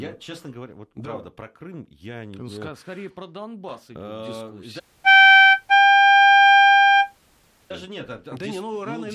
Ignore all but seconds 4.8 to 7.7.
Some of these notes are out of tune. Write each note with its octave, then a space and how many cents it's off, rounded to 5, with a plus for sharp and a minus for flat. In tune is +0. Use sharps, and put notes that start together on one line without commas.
G5 -20
G5 +25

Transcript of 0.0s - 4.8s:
Я, честно говоря, вот да. правда, про Крым я не... Ск- скорее про Донбасс идет э, дискуссия.